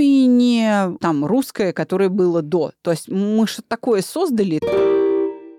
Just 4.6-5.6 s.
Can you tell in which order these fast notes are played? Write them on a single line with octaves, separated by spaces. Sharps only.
A#4 D5 G4 E4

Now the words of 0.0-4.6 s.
и не там русское, которое было до. То есть мы что-то такое создали,